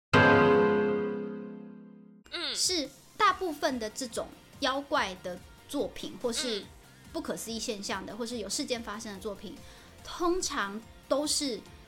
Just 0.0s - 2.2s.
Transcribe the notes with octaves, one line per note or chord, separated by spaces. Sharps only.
F3 G#3 B3 C#4 C5